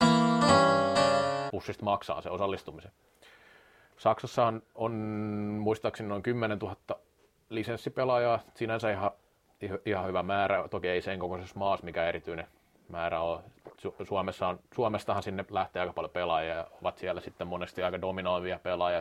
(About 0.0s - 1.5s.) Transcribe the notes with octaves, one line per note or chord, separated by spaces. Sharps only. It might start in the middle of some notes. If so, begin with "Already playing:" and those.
E3 A#3
D4
G2 C#4
C#3 D4